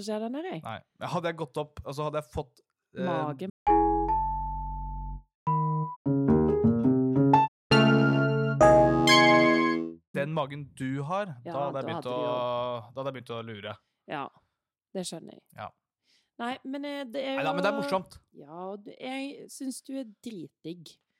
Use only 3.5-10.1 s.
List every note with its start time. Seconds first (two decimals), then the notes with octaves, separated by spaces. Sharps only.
3.67 F#1 E4 G#4 G#5
4.09 A5
5.47 D#3 B5
6.06 C#3
6.28 D#2
6.48 G#4
6.64 A#2
6.84 C3
7.16 C#3
7.33 A5
7.71 C#2 C#3 A3 F6
8.61 B1 E2 D#5 G#5
9.07 C6 G#6 C#7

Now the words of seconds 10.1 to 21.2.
den magen du har, Ja, da, hadde da hadde å, da hadde jeg begynt å lure. Ja, det skjønner jeg. Ja. Nei, men eh, det er jo Nei men det er morsomt. Ja, jeg syns du er dritdigg.